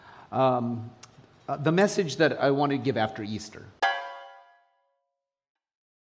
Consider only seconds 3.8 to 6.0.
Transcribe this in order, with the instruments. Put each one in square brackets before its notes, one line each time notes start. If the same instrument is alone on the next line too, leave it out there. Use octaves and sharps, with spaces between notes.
[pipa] C#5 F5 G5 B5